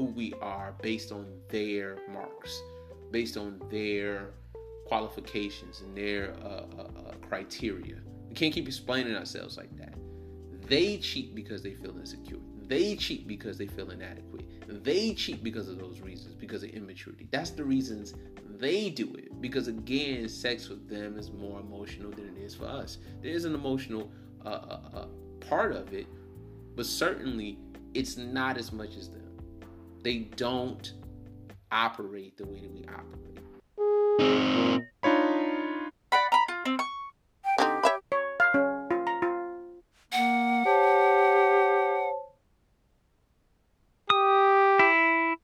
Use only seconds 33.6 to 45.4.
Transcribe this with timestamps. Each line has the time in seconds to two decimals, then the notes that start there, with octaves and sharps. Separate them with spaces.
33.79 G#4
34.19 C4 D#4
34.54 A#2
35.03 D4 D#4 F4 C#5 B5
36.12 D5 F#5 B5
36.32 A#5 B5
36.48 F4
36.65 C4
36.79 C#6
37.44 G5
37.58 D3 C4 D#4 G4
37.83 C#5 E5 B5
38.12 C#5
38.40 F5
38.54 C#4
38.91 F4
39.07 A#5
39.22 F4
40.13 A#3 F#5
40.66 G4 C5 C#5 A5
44.10 G4 D#6
44.79 E4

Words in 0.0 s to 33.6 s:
we are based on their marks, based on their qualifications and their uh, uh, uh, criteria. We can't keep explaining ourselves like that. They cheat because they feel insecure. They cheat because they feel inadequate. They cheat because of those reasons, because of immaturity. That's the reasons they do it. Because again, sex with them is more emotional than it is for us. There is an emotional uh, uh, uh, part of it, but certainly it's not as much as them. They don't operate the way that we operate.